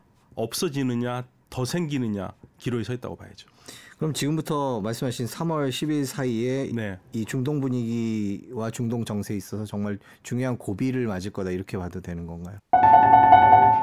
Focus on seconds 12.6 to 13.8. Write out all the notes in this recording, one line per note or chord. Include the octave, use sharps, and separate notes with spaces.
F#5
A5
F#5
A5
F#5
A5
F#5
A5
F#5
A5